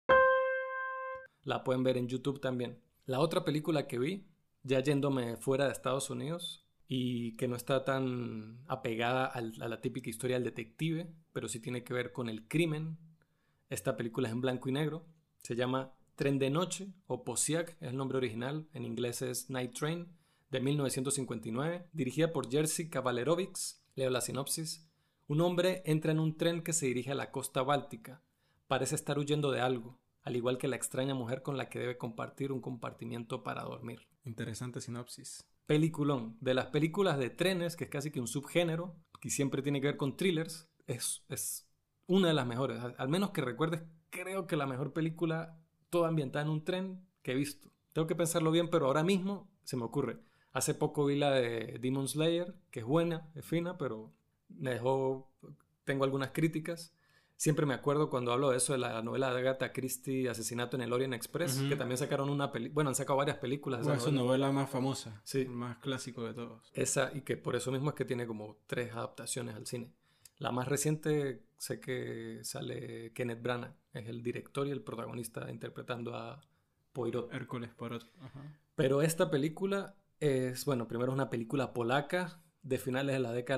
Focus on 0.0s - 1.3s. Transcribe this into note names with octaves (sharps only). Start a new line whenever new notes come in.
C5 G6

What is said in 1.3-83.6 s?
la pueden ver en YouTube también. La otra película que vi, ya yéndome fuera de Estados Unidos, y que no está tan apegada a la típica historia del detective, pero sí tiene que ver con el crimen. Esta película es en blanco y negro. Se llama Tren de Noche o Posiak, es el nombre original. En inglés es Night Train, de 1959, dirigida por Jerzy Kavalerovics. Leo la sinopsis. Un hombre entra en un tren que se dirige a la costa báltica. Parece estar huyendo de algo, al igual que la extraña mujer con la que debe compartir un compartimiento para dormir. Interesante sinopsis peliculón. De las películas de trenes, que es casi que un subgénero, que siempre tiene que ver con thrillers, es, es una de las mejores. Al menos que recuerdes, creo que la mejor película toda ambientada en un tren que he visto. Tengo que pensarlo bien, pero ahora mismo se me ocurre. Hace poco vi la de Demon Slayer, que es buena, es fina, pero me dejó. Tengo algunas críticas. Siempre me acuerdo cuando hablo de eso de la novela de Agatha Christie, Asesinato en el Orient Express, que también sacaron una película. Bueno, han sacado varias películas. De esa novela. más famosa. Sí. más clásico de todos. Esa, y que por eso mismo es que tiene como tres adaptaciones al cine. La más reciente, sé que sale Kenneth Branagh, es el director y el protagonista interpretando a Poirot. Hércules Poirot. Pero esta película es, bueno, primero es una película polaca de finales de la década